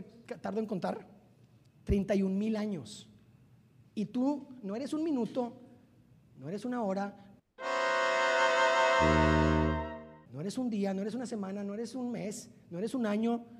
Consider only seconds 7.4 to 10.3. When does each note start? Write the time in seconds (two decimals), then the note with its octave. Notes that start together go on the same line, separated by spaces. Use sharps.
7.63 B3 C#4 F#4 C5 E5 A#5
9.01 D#2